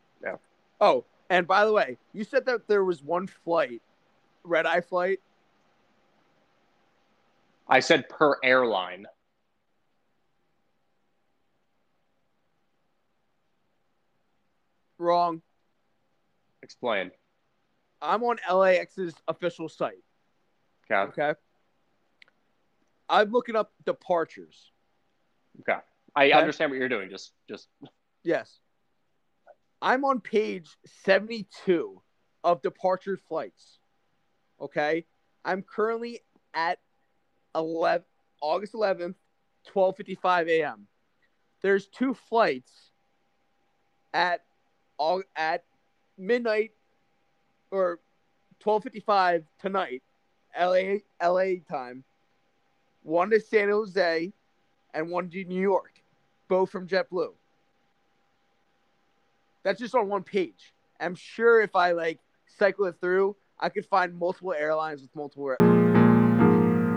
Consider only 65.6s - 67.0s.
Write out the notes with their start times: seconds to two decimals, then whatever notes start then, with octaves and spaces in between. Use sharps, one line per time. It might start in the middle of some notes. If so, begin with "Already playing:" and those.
Already playing: A#2 F3 G#3
65.94 A#2 F3 G#3
66.39 G#2 F3 A#3